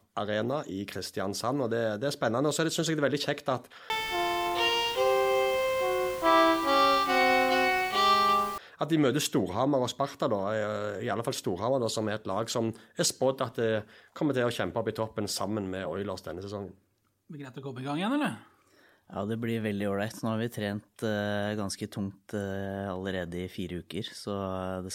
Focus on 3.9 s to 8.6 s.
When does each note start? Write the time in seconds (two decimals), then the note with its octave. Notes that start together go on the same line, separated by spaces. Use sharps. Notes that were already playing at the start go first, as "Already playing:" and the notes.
Already playing: A4
4.12 F4
4.55 A#4
4.97 G4 C5
5.81 F#4
6.23 E4 G4
6.65 C#4 G4
7.07 C4 F#4
7.49 F#4
7.92 G#3 G4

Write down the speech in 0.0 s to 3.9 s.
Arena i Kristiansand. og Det, det er spennende. Og så syns jeg det er veldig kjekt at,